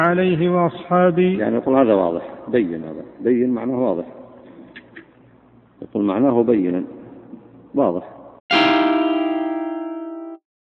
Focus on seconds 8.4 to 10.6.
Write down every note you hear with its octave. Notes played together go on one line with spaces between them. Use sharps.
D#4 E4 G4 F5